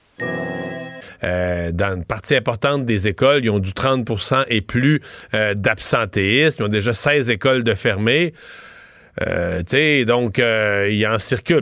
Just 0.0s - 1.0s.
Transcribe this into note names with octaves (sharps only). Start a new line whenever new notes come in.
F#2 B2 E3 C4 E5 D6 G#6 A#6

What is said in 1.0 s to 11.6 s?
Euh, dans une partie importante des écoles, ils ont du 30% et plus euh, d'absentéisme. Ils ont déjà 16 écoles de fermées. Euh, tu sais, donc, euh, il en circule.